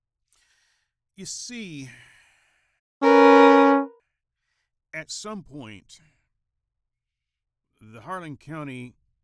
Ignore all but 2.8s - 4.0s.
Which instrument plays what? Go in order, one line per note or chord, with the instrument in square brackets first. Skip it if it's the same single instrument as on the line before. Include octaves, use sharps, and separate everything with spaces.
[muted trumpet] C#4 [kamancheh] A#4 B4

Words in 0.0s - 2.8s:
You see,